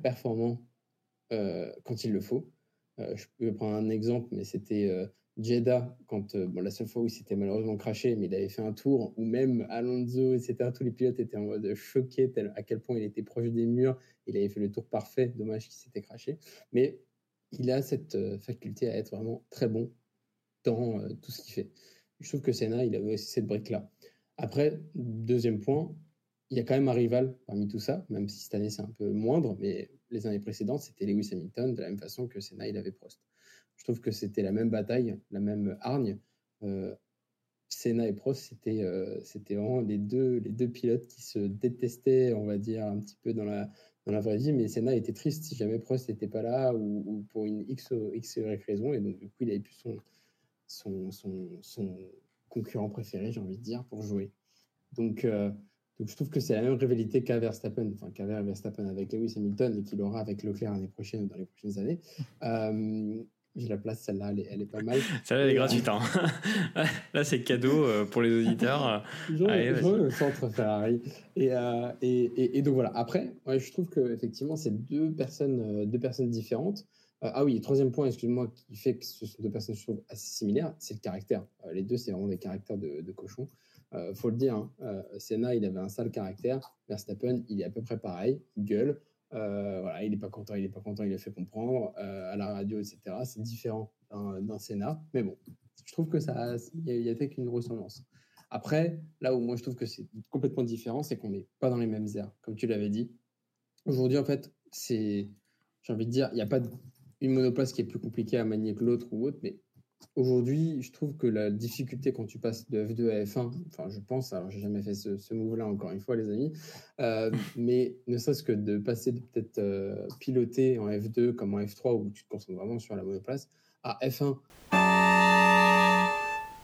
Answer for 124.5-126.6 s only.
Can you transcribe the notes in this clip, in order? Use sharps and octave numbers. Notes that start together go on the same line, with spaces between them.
F#2 G#4 D5 A5 A#5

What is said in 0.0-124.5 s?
performant euh, quand il le faut. Euh, je peux prendre un exemple, mais c'était Jeddah, quand euh, la seule fois où il s'était malheureusement craché, mais il avait fait un tour où même Alonso, etc., tous les pilotes étaient en mode choqués à quel point il était proche des murs. Il avait fait le tour parfait, dommage qu'il s'était craché. Mais il a cette euh, faculté à être vraiment très bon dans euh, tout ce qu'il fait. Je trouve que Senna, il avait aussi cette brique-là. Après, deuxième point, il y a quand même un rival parmi tout ça, même si cette année c'est un peu moindre, mais les années précédentes, c'était Lewis Hamilton, de la même façon que Senna, il avait Prost. Je trouve que c'était la même bataille, la même hargne. Euh, Senna et Prost, c'était c'était vraiment les deux, les deux pilotes qui se détestaient, on va dire, un petit peu dans la, dans la vraie vie. Mais Senna était triste si jamais Prost n'était pas là ou, pour une X, X raison. Et donc, du coup, il avait plus son, son, son, son concurrent préféré, j'ai envie de dire, pour jouer. Donc, donc je trouve que c'est la même rivalité qu'à Verstappen, enfin qu'avait Verstappen avec Lewis Hamilton et qu'il aura avec Leclerc l'année prochaine ou dans les prochaines années. Euh, j'ai la place, celle-là, elle, est pas mal. Celle-là, elle est gratuite. Hein. Là, c'est cadeau euh, pour les auditeurs. Allez, le centre Ferrari. Et, euh, et, et, et, donc voilà. Après, ouais, je trouve que effectivement, c'est deux personnes, deux personnes différentes. ah oui, troisième point, excuse-moi, qui fait que ce sont deux personnes, je trouve, assez similaires, c'est le caractère. les deux, c'est vraiment des caractères de, de cochon. Euh, faut le dire, hein, euh, Senna, il avait un sale caractère. Verstappen, il est à peu près pareil, il gueule. Euh, voilà, il n'est pas content, il n'est pas content, il le fait comprendre à la radio, etc. C'est différent d'un Senna, mais bon, je trouve que ça, il y, a, peut-être qu'une ressemblance. Après, là où moi je trouve que c'est complètement différent, c'est qu'on n'est pas dans les mêmes airs, comme tu l'avais dit. Aujourd'hui, en fait, c'est, j'ai envie de dire, il n'y a pas une monoplace qui est plus compliquée à manier que l'autre ou autre, mais Aujourd'hui, je trouve que la difficulté quand tu passes de F2 à F1, enfin je pense, alors j'ai jamais fait ce, ce move-là encore une fois les amis, euh, mais ne serait-ce que de passer de peut-être euh, piloter en F2 comme en F3 où tu te concentres vraiment sur la monoplace, à F1